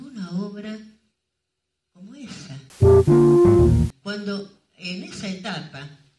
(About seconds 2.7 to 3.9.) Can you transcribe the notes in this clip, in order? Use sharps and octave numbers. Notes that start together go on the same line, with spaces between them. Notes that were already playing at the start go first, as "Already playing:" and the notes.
F2 A#2 G4
D3 A#3 F4
G#2 F#3
A1 D#2 A#2